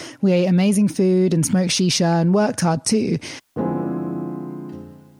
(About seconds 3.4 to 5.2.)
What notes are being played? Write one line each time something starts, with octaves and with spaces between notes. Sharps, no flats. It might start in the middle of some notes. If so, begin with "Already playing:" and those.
D3 F3 G#3 C4 E4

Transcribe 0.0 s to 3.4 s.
we ate amazing food and smoked shisha and worked hard too.